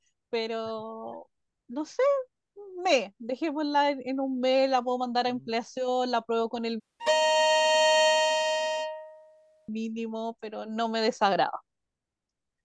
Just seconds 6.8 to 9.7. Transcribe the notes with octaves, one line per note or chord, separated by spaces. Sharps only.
D#5 A#5